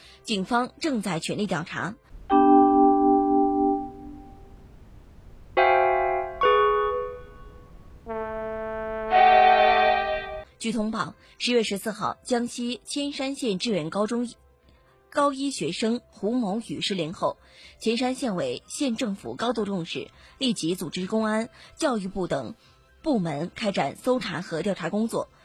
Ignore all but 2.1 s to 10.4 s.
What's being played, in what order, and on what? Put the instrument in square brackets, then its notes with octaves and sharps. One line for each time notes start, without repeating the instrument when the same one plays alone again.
[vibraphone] B3 D4 G4 G5
[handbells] F#4 C5 E5 F5 G5 G#5
G#4 B4 C#6
[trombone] A3
[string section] G4 D#5 [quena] F#5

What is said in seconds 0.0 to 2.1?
警方正在全力调查。